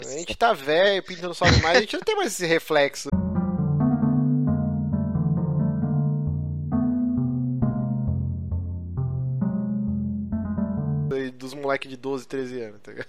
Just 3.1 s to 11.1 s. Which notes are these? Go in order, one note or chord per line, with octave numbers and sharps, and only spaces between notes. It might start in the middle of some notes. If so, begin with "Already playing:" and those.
F2 F#3 G#3
F3 G3
D3
A3 B3
A#3
D3 A3 B3
F2 G#3 A#3
F2 G3 A3
D3 E3
D3 D#3 F3
G3 A3
D3 G#3 A#3
F2
F2 A3 B3
C3
C3 G#3 A#3
F2
F2
C3
C3 F#3 G#3
F2
F2 A3
G#3
G3 A3
D3